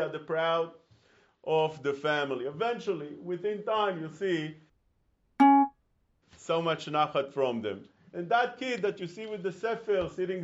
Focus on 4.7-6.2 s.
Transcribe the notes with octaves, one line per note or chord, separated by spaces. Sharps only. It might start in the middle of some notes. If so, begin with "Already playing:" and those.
C#4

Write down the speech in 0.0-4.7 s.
are the proud of the family. Eventually, within time, you see